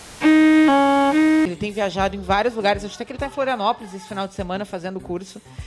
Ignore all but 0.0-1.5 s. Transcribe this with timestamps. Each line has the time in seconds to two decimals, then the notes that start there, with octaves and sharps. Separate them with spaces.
0.22 D#4
0.67 C#4
1.14 D#4